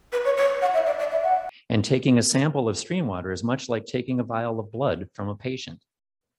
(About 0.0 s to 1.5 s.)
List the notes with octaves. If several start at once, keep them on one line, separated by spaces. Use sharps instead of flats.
B4
C#5
C#5
F#5
E5
D5
D5
E5
F#5